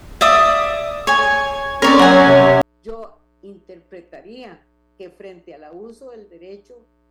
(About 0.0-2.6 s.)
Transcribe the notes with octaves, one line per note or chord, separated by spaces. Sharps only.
D5 E5 D#6
C#5 G#5
C4 C#4 A#4 C#5 D5
F#3 F#5 G#5
C3